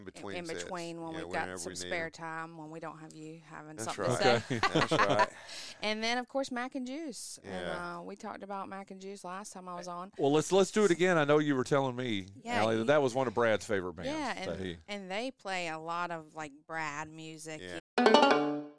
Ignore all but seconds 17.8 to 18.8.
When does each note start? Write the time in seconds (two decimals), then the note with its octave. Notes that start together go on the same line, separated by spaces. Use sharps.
17.98 B3
18.06 A3
18.14 D4
18.22 C#4
18.31 D3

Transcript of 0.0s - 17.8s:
between, in sets. between when Yeah, we've got some we need spare 'em. time when we don't have you having That's something right. to say. That's right. And then of course Mac and Juice. And Yeah. uh, we talked about Mac and Juice last time I was on. Well, let's let's do it again. I know you were telling me, Yeah, Allie, you- that that was one of Brad's favorite bands. Yeah, and, he- and they play a lot of like Brad music, Yeah.